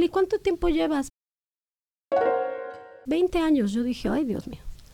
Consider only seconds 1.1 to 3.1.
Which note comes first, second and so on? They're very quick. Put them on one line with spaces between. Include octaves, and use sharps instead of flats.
C#5 F#5 A#4 C5